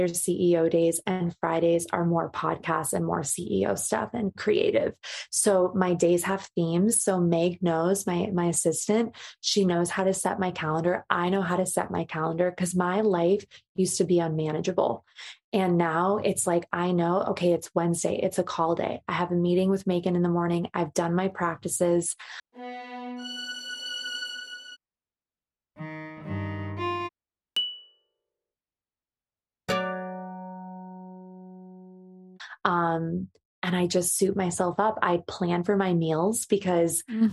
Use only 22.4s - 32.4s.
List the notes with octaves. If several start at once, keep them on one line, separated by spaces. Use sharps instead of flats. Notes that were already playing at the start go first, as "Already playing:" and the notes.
B3
F#6
D#3
G2 D#3
F4
F#7
F#3 C#5 D5